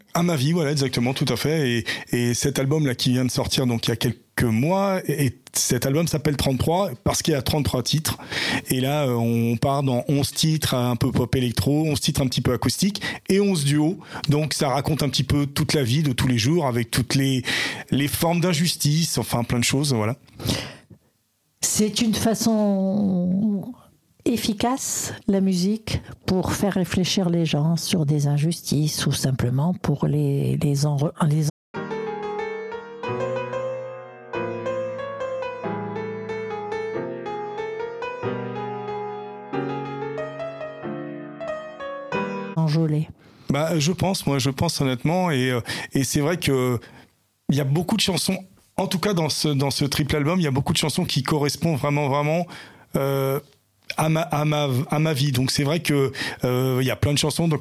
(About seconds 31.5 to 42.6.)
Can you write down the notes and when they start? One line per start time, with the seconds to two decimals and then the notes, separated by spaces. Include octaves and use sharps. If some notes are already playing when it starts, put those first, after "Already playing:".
31.74 D#3 G3 A#3 A#4
31.91 A4
32.07 G#4
32.23 G#4
32.39 A4
32.72 A#4
33.03 B2 F#3 A#3 B4
33.20 C5
33.36 B4
33.53 C5
34.33 A2 F3 A#3 B4
34.66 C5
34.98 C#5
35.20 C5
35.42 B4
35.63 A2 E3 G3 G#4
35.96 A4
36.29 A4
36.50 G#4
36.72 A4
36.93 C3 F3 A#3
37.26 G#4
37.58 A4
37.80 A#4
38.02 B4
38.23 B2 G3 B3 A#4
38.55 G#4
38.88 G#4
39.53 C#3 F#3 A#3 G4
39.69 G#4
39.85 G#4
40.01 A4
40.18 D#5
40.39 E5
40.61 D#5
40.83 D3 F3 A3
41.40 E5
41.48 D#5
41.80 C#5
42.12 D#3 G3 A#3 B4